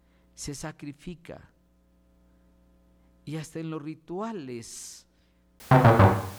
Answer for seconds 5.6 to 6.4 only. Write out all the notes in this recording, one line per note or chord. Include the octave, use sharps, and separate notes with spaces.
C3
A#2
G2